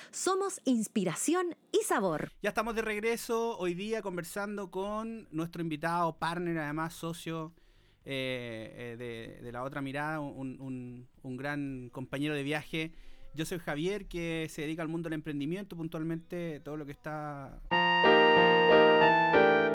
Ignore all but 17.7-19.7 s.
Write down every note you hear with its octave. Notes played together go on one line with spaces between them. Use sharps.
F3 A#5
A#3 D#4 G4 A#4
F3
A#3 D#4 G4 A#4
E3 A5
A3 D4 G4 A#4 G5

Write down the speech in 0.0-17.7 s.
Somos inspiración y sabor. Ya estamos de regreso hoy día conversando con nuestro invitado, partner, además socio eh, eh, de, la otra mirada, un- un gran compañero de viaje. Yo soy Javier, que se dedica al mundo del emprendimiento, puntualmente todo lo que está